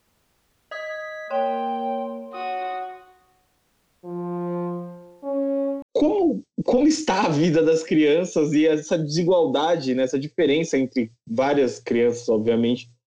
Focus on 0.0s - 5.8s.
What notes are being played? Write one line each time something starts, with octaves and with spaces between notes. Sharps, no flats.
D#5 D#6 G#6 B6
A#3 C#5 G5 C6
F#4 D#6
F3
C#4